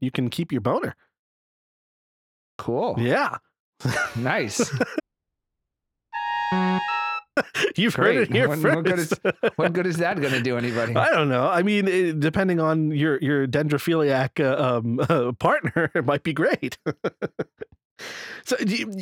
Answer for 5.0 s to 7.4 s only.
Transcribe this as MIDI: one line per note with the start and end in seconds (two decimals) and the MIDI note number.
6.15 7.17 80
6.15 7.17 82
6.52 6.78 54
6.88 7.18 88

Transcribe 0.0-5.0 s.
you can keep your boner. Cool. Yeah, Nice.